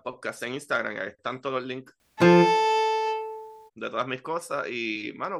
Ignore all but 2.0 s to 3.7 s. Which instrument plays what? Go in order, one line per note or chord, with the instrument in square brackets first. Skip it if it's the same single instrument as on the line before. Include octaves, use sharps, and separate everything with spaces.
[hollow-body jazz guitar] F3 [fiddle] A4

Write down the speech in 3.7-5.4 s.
de todas mis cosas. Y, mano,